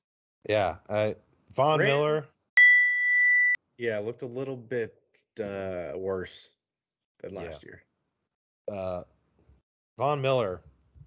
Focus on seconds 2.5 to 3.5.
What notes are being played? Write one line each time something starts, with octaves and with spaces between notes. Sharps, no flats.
B6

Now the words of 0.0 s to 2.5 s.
yeah. Uh, Von Rams- Miller,